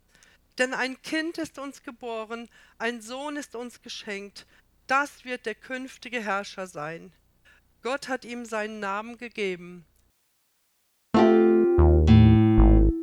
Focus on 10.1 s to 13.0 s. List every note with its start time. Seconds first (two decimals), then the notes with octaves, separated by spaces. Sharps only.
11.14 A3 C4 F4 G4
11.78 D#2
12.07 A2
12.58 G#1